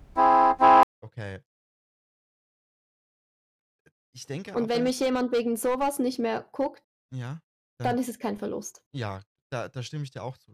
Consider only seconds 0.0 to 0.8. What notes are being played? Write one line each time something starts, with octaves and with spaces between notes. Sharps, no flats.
C4 E4 G#4
C4 E4 G#4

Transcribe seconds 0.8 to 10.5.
okay. Ich denke und wenn mich jemand wegen sowas nicht mehr guckt, ja, dann ist es kein Verlust. ja, da, da stimme ich dir auch zu.